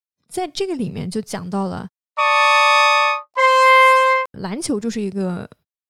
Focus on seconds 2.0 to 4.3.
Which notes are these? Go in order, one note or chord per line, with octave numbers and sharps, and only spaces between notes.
D5 A5 C#6 D#6
C5 C6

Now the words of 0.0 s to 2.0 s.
在这个里面就讲到了。